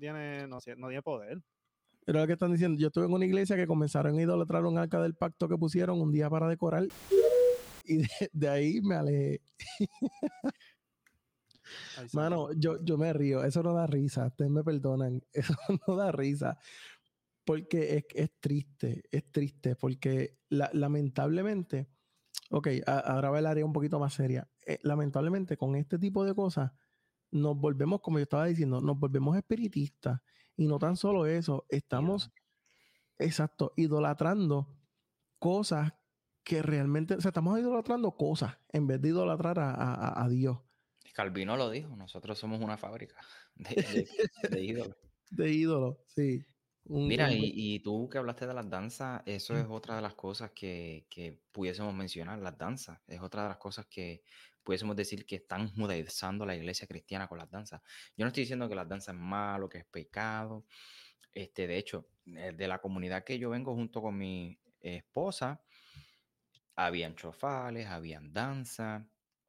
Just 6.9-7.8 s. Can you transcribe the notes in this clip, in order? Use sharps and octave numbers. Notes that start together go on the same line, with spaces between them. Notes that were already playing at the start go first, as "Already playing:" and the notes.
G4
A#4
D#5
B4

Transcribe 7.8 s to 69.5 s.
y de, ahí me alejé. Mano, yo, yo me río, eso no da risa, ustedes me perdonan, eso no da risa, porque es, es triste, es triste, porque lamentablemente, ok, ahora va el área un poquito más seria, eh, lamentablemente con este tipo de cosas nos volvemos, como yo estaba diciendo, nos volvemos espiritistas y no tan solo eso, estamos, exacto, idolatrando cosas que realmente, o sea, estamos idolatrando cosas en vez de idolatrar a, a Dios. Calvino lo dijo, nosotros somos una fábrica de, ídolos. de ídolos, sí. Mira, y, tú que hablaste de las danzas, eso es otra de las cosas que, pudiésemos mencionar, las danzas. Es otra de las cosas que pudiésemos decir que están judaizando la iglesia cristiana con las danzas. Yo no estoy diciendo que las danzas es malo, que es pecado. Este, de hecho, eh, de la comunidad que yo vengo junto con mi esposa, habían chofales, habían danzas,